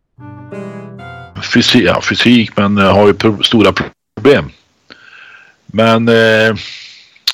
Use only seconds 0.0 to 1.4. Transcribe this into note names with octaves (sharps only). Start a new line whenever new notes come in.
G2 B2 D4
E3 G3 G#3
F2 C3 B3 F5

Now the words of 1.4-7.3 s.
fysik, ja, fysik men eh, har ju pro- stora problem. Men eh,